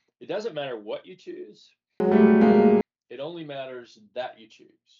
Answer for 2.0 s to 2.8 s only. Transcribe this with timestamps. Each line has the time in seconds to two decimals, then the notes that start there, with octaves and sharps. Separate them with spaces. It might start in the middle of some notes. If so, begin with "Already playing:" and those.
Already playing: F#3 G#3
2.11 G3 A3
2.41 G#3 A#3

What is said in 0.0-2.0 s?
it doesn't matter what you choose,